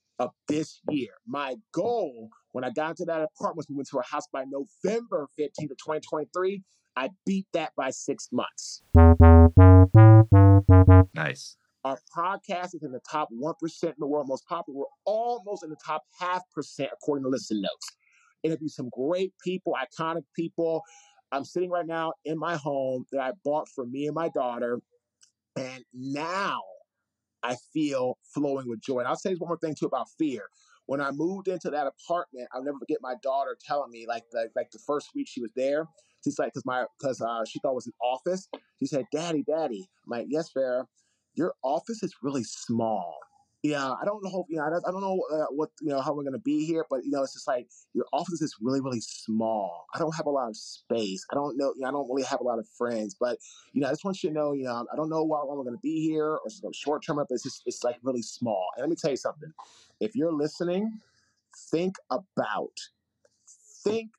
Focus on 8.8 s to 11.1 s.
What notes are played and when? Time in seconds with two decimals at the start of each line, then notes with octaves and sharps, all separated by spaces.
8.95 E2
9.20 E2
9.57 F#2
9.95 A2
10.32 G2
10.69 F#2
10.88 F#2